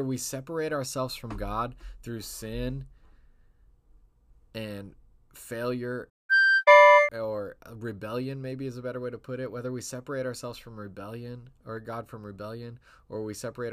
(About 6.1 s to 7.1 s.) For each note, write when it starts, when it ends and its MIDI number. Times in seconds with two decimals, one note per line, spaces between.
6.30 6.57 91
6.67 7.04 74
6.67 6.97 83
6.67 7.06 96